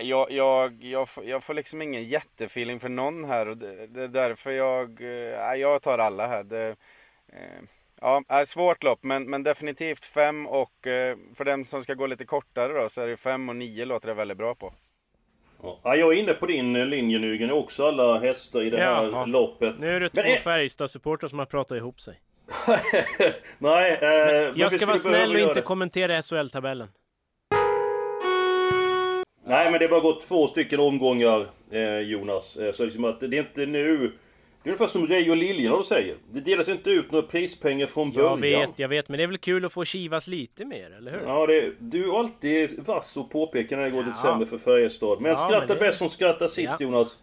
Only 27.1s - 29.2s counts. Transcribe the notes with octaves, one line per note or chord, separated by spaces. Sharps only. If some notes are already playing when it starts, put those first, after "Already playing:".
G#4 A#4 B4
F#4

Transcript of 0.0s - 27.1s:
Jag, jag, jag, jag får liksom ingen jättefeeling för någon här och det, det är därför jag, eh, jag tar alla här. Det, eh, ja, svårt lopp men, men definitivt fem och eh, för den som ska gå lite kortare då så är det fem och nio låter det väldigt bra på. Ja, jag är inne på din eh, linje Nygren, också alla hästar i det här Jaha. loppet. Nu är det två Färjestad-supportrar som har pratat ihop sig. Nej, eh, Jag ska vara snäll och inte kommentera SHL-tabellen.